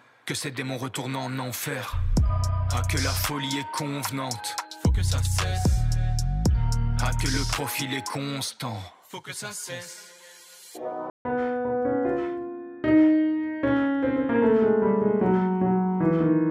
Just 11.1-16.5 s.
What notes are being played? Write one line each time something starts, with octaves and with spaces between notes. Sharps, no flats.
B3
B3
C#4
F4
D#4
C#4
C4
C4
A#3
A3
G#3
G3
G#3
F#3
F#3
E3
D#3